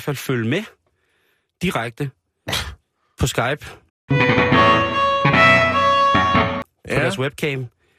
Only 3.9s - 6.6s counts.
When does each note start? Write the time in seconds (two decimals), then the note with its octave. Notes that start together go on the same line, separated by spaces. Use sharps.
4.11 C#3 B4
4.20 B2
4.29 A2
4.37 F#2 B2
4.52 E2 A2 C#5
4.93 C#5
5.25 C#3
5.33 F#2 B2 E5
5.73 C#5
6.14 F#2
6.34 E2 A2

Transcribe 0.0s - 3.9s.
fald følge med direkte på Skype, på